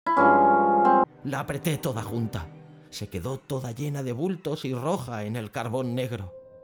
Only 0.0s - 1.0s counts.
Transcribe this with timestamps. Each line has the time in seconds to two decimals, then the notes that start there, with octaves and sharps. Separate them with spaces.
0.06 E4
0.16 G2 F3 G#3 C#4
0.85 C4